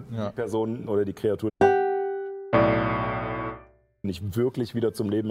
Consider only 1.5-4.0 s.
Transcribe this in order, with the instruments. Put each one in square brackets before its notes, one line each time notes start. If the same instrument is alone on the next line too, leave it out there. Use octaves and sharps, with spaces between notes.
[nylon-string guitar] G4 [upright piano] F#5
[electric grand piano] B1 A2 [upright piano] D5